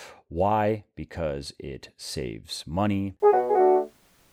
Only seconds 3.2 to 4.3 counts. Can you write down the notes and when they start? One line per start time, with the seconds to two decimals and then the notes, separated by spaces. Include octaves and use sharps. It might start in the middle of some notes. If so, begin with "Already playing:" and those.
3.23 G#4
3.32 B2 F#4
3.49 G#4
3.55 A3 D4 F#4